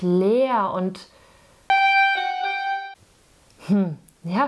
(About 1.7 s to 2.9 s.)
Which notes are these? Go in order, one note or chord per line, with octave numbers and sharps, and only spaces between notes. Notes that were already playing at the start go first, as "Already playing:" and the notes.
Already playing: G5
F#5
G5